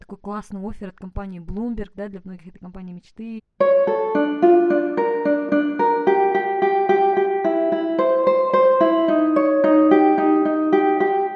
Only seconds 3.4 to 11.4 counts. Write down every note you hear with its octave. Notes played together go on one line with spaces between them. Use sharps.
C#5
A4
D4
F4
D4
A#4
D4
D4
A#4
G4
G4
G4
G4
G4
E4
E4
C5
C5
C5
E4
D#4
C#5
D#4
G4
D#4
D#4
G4
G4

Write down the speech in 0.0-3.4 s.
такой классный офер от компании Bloomberg, да, для многих это компания мечты,